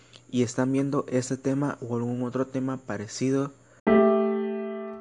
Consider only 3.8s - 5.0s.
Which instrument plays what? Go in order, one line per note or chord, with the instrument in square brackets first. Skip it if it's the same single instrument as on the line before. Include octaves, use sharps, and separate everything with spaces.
[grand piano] A3 G4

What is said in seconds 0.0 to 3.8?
y están viendo este tema o algún otro tema parecido